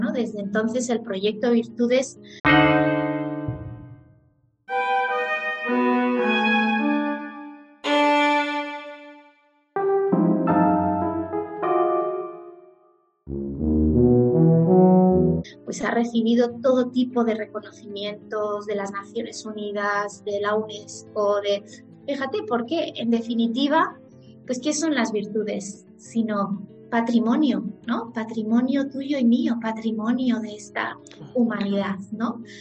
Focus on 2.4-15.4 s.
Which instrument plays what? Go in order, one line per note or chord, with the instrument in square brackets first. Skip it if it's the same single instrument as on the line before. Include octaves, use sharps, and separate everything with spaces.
[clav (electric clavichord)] D3 D#4 C5 F#5
[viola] B4 G5
D#5
B3 F#4
A3 G#5
D4
[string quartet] D4
[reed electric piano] G4
F3 G3 G#3 C4 D#4 E4
F#2 D#4 G#4 F5 A5 E6
E4
G#4
F4 F#4 G#4 D#5 D6
[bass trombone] C#2
D#2
B2
E3
F#3
E2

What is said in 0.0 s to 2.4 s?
¿no? Desde entonces el proyecto Virtudes